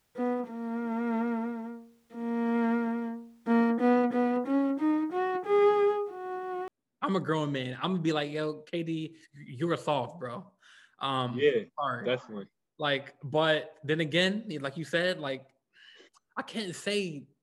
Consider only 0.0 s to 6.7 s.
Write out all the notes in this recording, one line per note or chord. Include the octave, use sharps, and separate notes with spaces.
B3
A#3
A#3
A#3
B3
B3
C#4
D#4
F#4
G#4
F#4